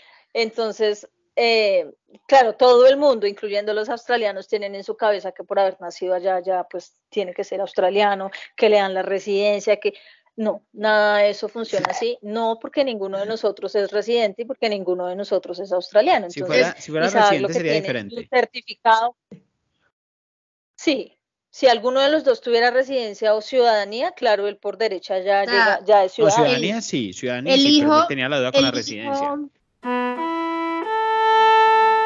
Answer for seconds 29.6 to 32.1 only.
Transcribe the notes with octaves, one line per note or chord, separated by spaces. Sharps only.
B3
E4
A4